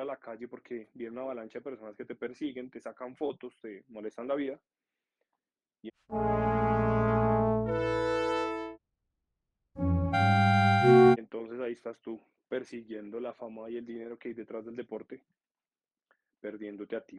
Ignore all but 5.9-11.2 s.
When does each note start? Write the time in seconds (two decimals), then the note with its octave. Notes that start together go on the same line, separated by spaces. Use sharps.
6.12 A#1 G#3 A3 C#4 G#5
7.67 E4 A4 B4
9.78 F2 E3 C#4
10.13 G#2 G3 F5 G5
10.83 C3 A#3 F#4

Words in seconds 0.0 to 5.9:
la calle porque viene una avalancha de personas que te persiguen, te sacan fotos, te molestan la vida. Y